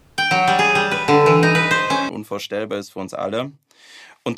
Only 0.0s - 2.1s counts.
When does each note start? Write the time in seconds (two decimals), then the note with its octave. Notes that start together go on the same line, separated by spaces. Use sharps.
0.18 G5
0.31 F#3
0.47 G3
0.59 G#4
0.75 G3
0.91 B4
1.08 D3
1.26 E3
1.43 D#4
1.55 B4
1.71 C5
1.90 C#4